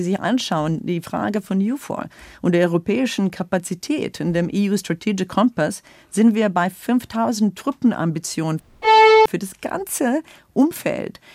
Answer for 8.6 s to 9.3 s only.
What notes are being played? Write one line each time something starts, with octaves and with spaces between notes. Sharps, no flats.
A4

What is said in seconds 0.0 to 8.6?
Sie sich anschauen, die Frage von UFOR und der europäischen Kapazität in dem EU Strategic Compass, sind wir bei 5000 Truppenambitionen